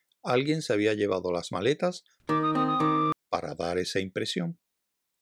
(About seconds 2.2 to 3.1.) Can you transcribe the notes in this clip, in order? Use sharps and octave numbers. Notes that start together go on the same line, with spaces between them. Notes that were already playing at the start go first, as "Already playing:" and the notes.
D#3 D6
D#6
C4 D#6
D#6
D#3 D6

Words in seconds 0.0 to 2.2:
alguien se había llevado las maletas